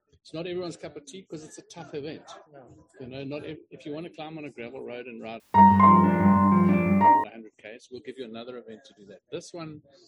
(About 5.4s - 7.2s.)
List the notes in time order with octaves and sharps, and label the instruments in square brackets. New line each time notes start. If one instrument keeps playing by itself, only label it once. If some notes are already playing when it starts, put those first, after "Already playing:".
[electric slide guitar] G2 [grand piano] A#5
[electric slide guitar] G2
[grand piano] C6
[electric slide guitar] F3
D4
G2
G2
F3
D4
G2
[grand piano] A#5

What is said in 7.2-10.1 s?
100 k's, we'll give you another event to do that. This one